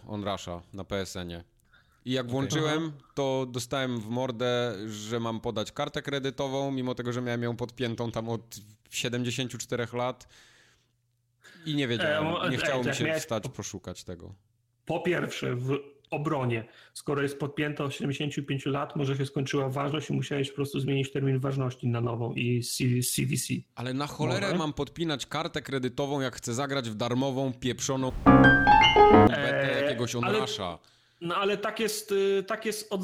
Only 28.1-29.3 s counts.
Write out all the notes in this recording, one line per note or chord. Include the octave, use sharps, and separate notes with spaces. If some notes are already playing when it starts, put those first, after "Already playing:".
C2 C4 C#4 D6
G6
G#5 A5
C7 F7 F#7
G#4 G#5
G#2 A3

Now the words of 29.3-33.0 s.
betę eee, jakiegoś onrasza. Ale... No ale tak jest, y, tak jest od